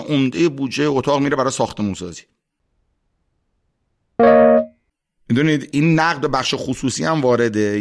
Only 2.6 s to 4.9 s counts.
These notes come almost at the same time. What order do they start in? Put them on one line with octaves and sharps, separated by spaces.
A#3 C#5 D#5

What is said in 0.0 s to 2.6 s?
عمده بودجه اتاق میره برای ساختمون سازی